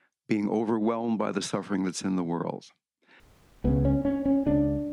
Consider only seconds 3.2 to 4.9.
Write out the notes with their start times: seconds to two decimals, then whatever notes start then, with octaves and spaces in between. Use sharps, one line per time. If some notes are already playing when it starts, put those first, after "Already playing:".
3.64 C#2 C#3 B3
3.85 C#4
4.05 C#4
4.26 C#4
4.46 C#2 C#3 D4